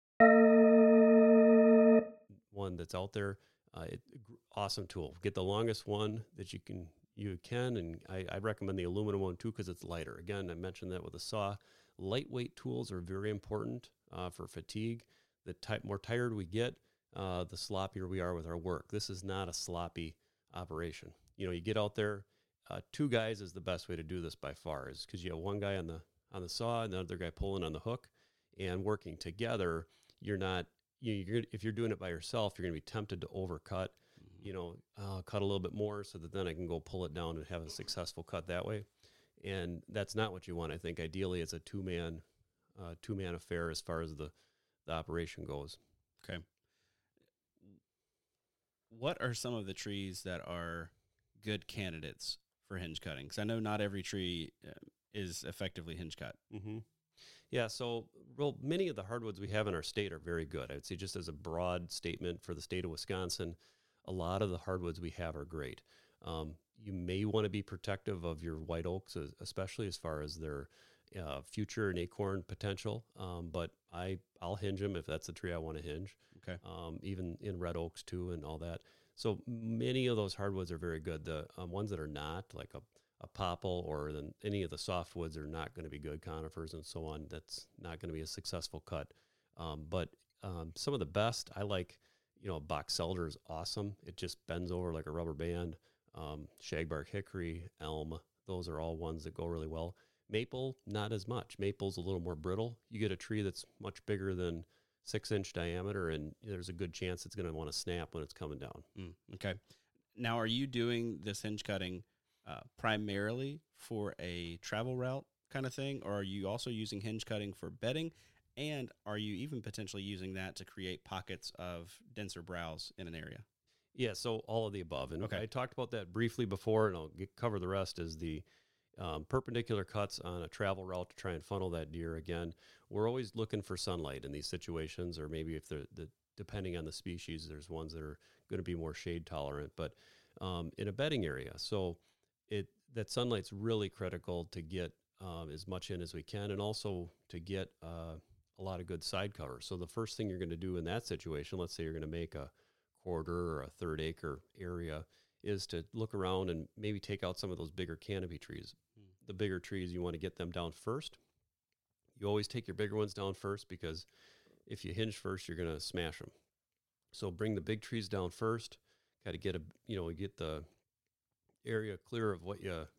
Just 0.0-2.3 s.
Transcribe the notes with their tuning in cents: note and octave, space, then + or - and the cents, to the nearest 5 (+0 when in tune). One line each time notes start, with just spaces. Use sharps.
A#3 -30 A4 +30 D#5 +0